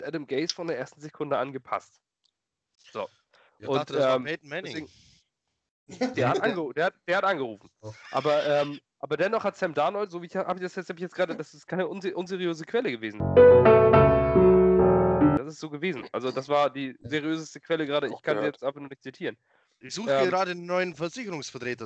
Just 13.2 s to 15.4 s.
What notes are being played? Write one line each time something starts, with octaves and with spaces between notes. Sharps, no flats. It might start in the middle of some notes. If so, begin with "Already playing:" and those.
Already playing: F#1
B3 B4
B2
A3 A4
C#2 A3 A4
F#3
E1
D3